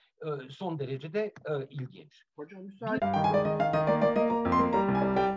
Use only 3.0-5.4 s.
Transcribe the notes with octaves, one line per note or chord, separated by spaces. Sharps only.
G2 F5
D#3 G5
G#5
G#3 D5
D#3 D#5
D#3 F5
D#3 D#5
A#3 D5
A#3 D5
A#3 D#5
A#3 A#5
F2
C6
A#3
G3 A#5
C2
G#5
G3
G3 G5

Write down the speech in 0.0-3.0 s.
e, son derece de e, ilginç. Hocam müsaade